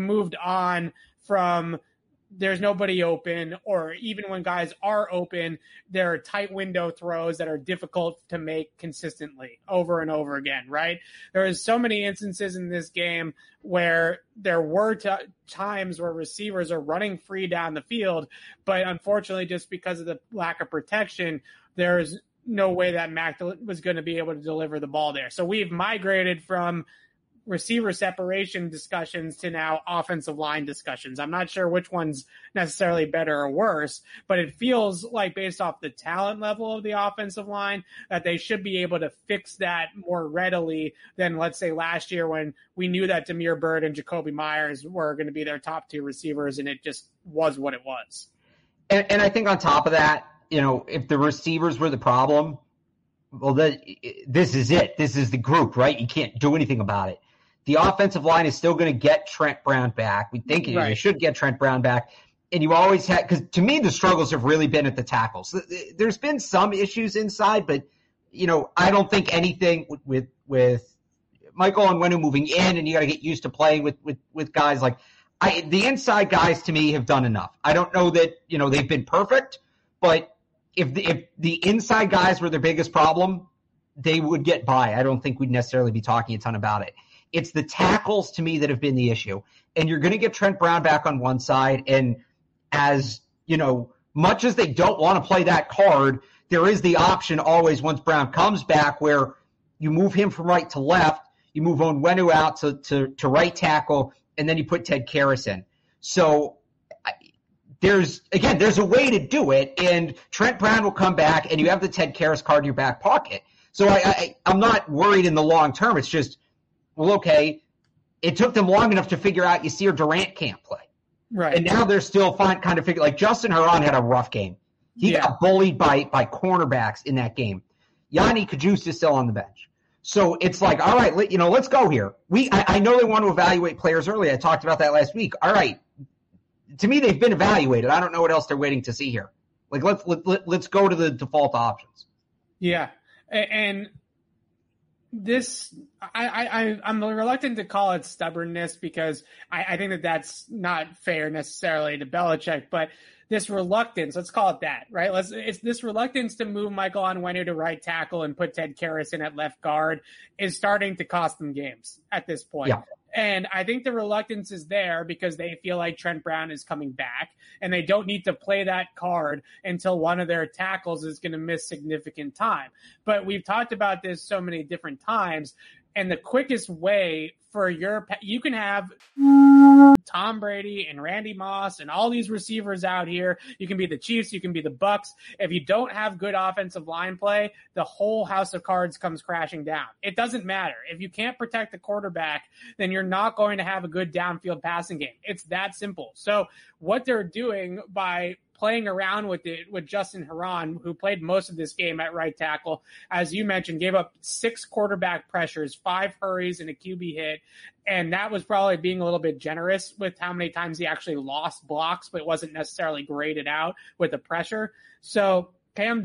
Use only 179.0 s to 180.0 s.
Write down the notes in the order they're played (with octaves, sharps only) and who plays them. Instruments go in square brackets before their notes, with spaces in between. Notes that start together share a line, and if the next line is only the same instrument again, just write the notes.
[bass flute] C#4